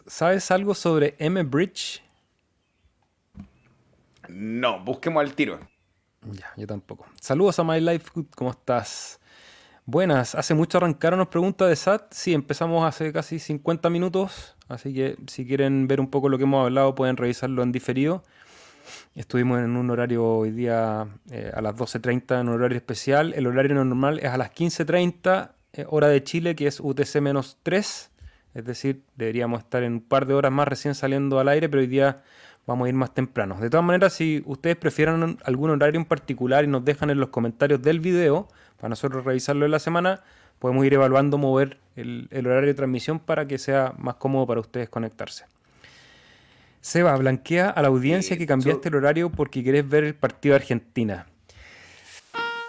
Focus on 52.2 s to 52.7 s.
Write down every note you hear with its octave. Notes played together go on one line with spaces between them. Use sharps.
A#4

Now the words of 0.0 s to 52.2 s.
¿Sabes algo sobre M-Bridge? No, busquemos al tiro. Ya, yo tampoco. Saludos a My Life ¿cómo estás? Buenas, hace mucho arrancaron nos pregunta de SAT. Sí, empezamos hace casi 50 minutos, así que si quieren ver un poco lo que hemos hablado pueden revisarlo en diferido. Estuvimos en un horario hoy día eh, a las 12.30 en un horario especial. El horario normal es a las 15.30 eh, hora de Chile, que es UTC-3. Es decir, deberíamos estar en un par de horas más recién saliendo al aire, pero hoy día vamos a ir más temprano. De todas maneras, si ustedes prefieren algún horario en particular y nos dejan en los comentarios del video, para nosotros revisarlo en la semana, podemos ir evaluando mover el, horario de transmisión para que sea más cómodo para ustedes conectarse. Seba, blanquea a la audiencia que cambiaste el horario porque querés ver el partido de Argentina.